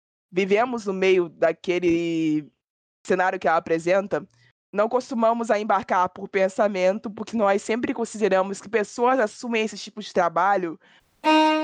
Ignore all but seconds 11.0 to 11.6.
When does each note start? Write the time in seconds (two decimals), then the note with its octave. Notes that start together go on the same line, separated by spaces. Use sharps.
11.25 D#4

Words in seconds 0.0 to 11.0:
vivemos no meio daquele cenário que ela apresenta, não costumamos a embarcar por pensamento, porque nós sempre consideramos que pessoas assumem esse tipo de trabalho